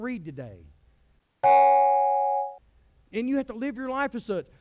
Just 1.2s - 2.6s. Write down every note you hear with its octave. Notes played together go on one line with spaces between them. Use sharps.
C#5 F#5 G#5